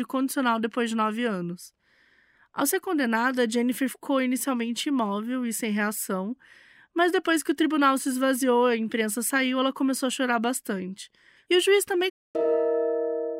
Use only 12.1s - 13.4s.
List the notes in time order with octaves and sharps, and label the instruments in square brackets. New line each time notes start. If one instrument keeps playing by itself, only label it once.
[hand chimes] E4 A#4 D#5 E5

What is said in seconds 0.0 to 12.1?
de condicional depois de nove anos. Ao ser condenada, Jennifer ficou inicialmente imóvel e sem reação, mas depois que o tribunal se esvaziou e a imprensa saiu, ela começou a chorar bastante. E o juiz também